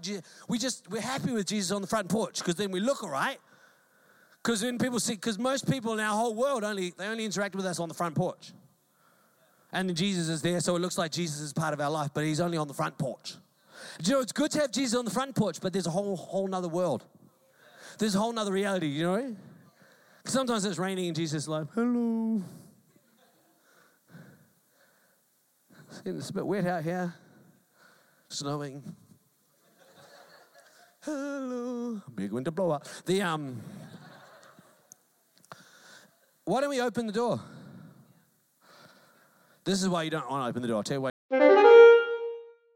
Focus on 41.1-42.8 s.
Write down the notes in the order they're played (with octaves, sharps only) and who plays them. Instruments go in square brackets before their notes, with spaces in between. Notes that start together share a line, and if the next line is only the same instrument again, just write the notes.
[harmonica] C4
D4
G4
G#4
A#4